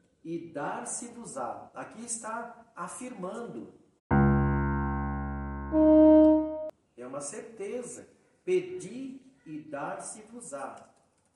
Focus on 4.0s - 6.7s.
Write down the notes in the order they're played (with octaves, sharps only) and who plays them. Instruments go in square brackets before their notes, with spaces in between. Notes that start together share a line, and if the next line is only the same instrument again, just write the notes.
[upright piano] C#2
[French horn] D#4